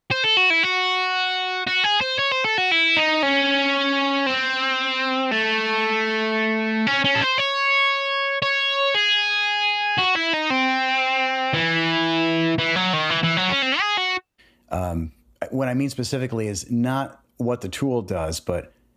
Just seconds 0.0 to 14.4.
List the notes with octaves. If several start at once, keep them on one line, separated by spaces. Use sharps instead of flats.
C5
A4
F#4
E4
F#4
F#4
G#4
C5
C#5
C5
A4
F#4
E4
D#4
C#4
C4
A3
C#4
C#4
A4
C5
C#5
C#5
G#4
F#4
E4
D#4
C4
E3
E3
F#3
D#3
E3
E3
F#3
C#4
C4
G#4
F#4